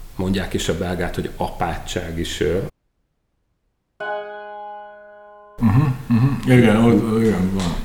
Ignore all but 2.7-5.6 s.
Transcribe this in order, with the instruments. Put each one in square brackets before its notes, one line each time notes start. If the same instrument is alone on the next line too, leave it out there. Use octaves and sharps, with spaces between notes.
[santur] G#3 F#5 G#5